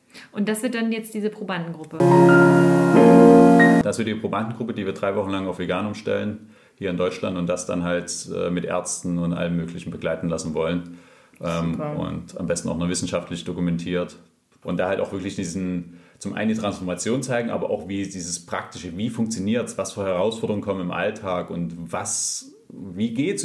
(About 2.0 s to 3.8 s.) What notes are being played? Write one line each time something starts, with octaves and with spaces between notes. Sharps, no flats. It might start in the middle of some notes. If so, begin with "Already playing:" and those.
Already playing: C#3 F3 C#4 F4
A#5
F6
F3 A#3 C#4 F4
A#6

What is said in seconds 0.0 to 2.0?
Und das wird dann jetzt diese Probandengruppe.